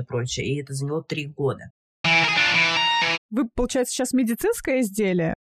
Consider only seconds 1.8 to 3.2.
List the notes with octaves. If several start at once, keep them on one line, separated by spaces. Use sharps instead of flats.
E3
G#4 A#4
D4 F4
E3
A#5
E3